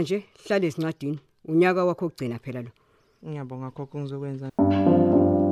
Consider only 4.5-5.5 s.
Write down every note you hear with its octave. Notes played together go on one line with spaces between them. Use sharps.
G2
F3 C4
G2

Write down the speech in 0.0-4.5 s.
nje hlala ezincadini. Unyaka wakho ogcina phela lo. Ngiyabonga gogo ngizokwenza